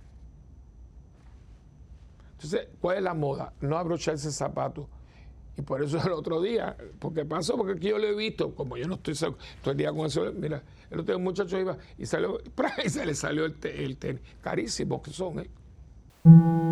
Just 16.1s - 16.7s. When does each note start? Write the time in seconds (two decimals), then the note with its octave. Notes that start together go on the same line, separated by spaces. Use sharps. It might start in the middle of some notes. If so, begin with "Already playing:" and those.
16.25 E3